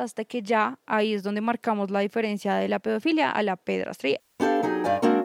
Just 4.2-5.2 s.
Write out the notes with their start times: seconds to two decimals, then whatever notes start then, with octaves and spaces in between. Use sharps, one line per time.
4.40 B3 D4 G4 A4 F5
4.63 F#3 D#4 G4 G#4
4.84 G2 D#4 D5 F5 G#5
5.02 G#3 A#3 C4 D4 F#4 A#4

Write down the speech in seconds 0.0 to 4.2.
hasta que ya ahí es donde marcamos la diferencia de la pedofilia a la pedrastría.